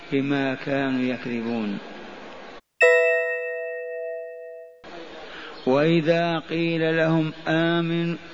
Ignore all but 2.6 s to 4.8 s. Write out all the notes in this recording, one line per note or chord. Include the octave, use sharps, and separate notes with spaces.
B4 E5 A#6 E7